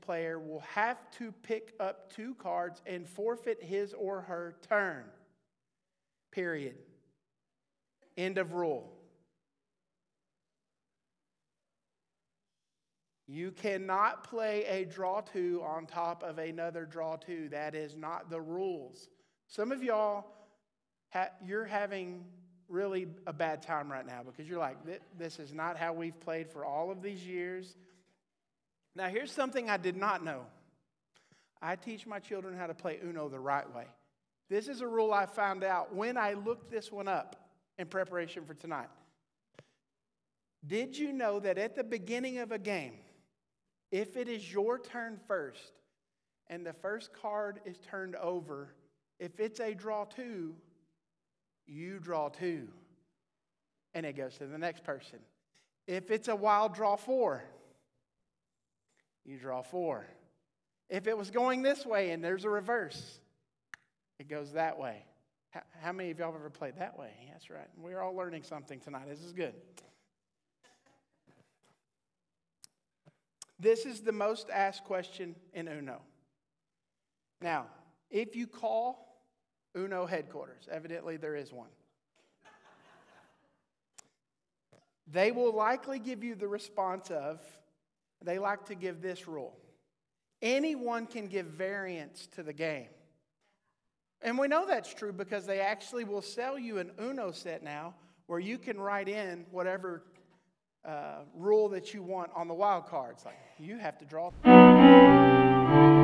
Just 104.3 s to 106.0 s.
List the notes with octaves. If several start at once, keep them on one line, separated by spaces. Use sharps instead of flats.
F#3 B3 D#4
C4 C#4 B4
C3 G4
D3 E4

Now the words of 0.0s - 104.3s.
player will have to pick up two cards and forfeit his or her turn. Period. End of rule. You cannot play a draw two on top of another draw two. That is not the rules. Some of y'all, you're having really a bad time right now because you're like, this is not how we've played for all of these years. Now, here's something I did not know I teach my children how to play Uno the right way. This is a rule I found out when I looked this one up in preparation for tonight. Did you know that at the beginning of a game, if it is your turn first and the first card is turned over, if it's a draw two, you draw two. And it goes to the next person. If it's a wild draw four, you draw four. If it was going this way and there's a reverse, it goes that way. How many of y'all have ever played that way? That's right. We're all learning something tonight. This is good. This is the most asked question in Uno. Now, if you call UNO headquarters. Evidently, there is one. they will likely give you the response of, they like to give this rule anyone can give variance to the game. And we know that's true because they actually will sell you an Uno set now where you can write in whatever uh, rule that you want on the wild cards. Like you have to draw